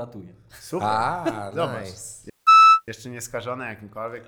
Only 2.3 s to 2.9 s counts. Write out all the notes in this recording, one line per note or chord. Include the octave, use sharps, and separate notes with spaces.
E6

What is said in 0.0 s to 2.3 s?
ratuję. Super. A, Zobacz, nice.